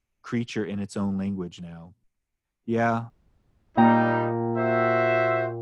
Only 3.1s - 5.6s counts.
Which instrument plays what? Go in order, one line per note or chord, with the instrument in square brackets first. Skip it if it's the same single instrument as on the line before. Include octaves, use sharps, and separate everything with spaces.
[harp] A#2 G5 A#5 [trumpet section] G3 D#4
[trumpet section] F#4 C5 E5